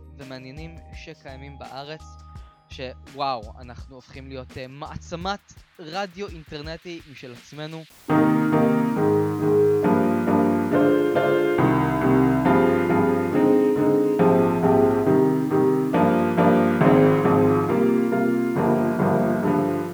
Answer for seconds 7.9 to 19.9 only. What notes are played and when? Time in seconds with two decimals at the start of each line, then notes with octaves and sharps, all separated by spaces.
8.08 C3 D#3 A#3 D#4 A#4
8.52 C3 D#3 A#3 D#4 A#4
8.96 G#2 D#3 G#3
9.39 G#2 D#3 G#3
9.83 G2 F3 A#3 D4
10.27 G2 F3 A#3 D4
10.71 D3 G#3 D4 F4 C5
11.14 D3 G#3 D4 F4 C5
11.58 C2 C3 D#3
12.01 C2 C3 D#3
12.45 G2 F3 C4 F4 G#4
12.89 G2 F3 C4 F4 G#4
13.31 D3 G#3 C4 D#4
13.76 D3 G#3 C4 D#4
14.19 A#1 G#2 F3 C4 G4
14.63 A#1 G#2 F3 C4 G4
15.06 C3 D#3 G3
15.50 C3 D#3 G3
15.93 G2 F3 A#3 D4
16.37 G2 F3 A#3 D4
16.81 G#1 G#2 F3 C4
17.25 G#1 G#2 F3 C4
17.68 C3 G3 A#3 F4
18.12 C3 G3 A#3 F4
18.56 G1 G2 F3 A#3
18.99 G1 G2 F3 A#3
19.43 G2 D3 F3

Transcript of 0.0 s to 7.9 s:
ומעניינים שקיימים בארץ. שוואו, אנחנו הופכים להיות uh, מעצמת רדיו אינטרנטי משל עצמנו.